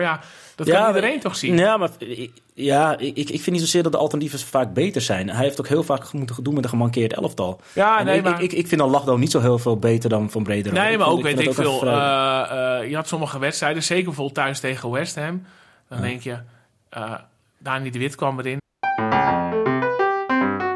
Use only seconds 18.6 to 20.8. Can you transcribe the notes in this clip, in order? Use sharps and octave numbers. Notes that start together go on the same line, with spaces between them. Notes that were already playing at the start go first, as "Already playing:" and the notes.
G5
A2
C#2
F2
A3
C3
B4
G4
C4
G2
F#4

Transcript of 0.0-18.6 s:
Ja, dat kan iedereen toch zien. Ja, maar ik- ja, ik, ik vind niet zozeer dat de alternatieven vaak beter zijn. Hij heeft ook heel vaak moeten doen met een gemankeerd elftal. Ja, En nee, ik, maar... ik, ik vind dan Lachdo niet zo heel veel beter dan Van Breder. Nee, maar ook weet ik veel. Eh, eh, je had sommige wedstrijden, zeker bijvoorbeeld thuis tegen West Ham. Dan denk je, eh Dani de Wit kwam erin.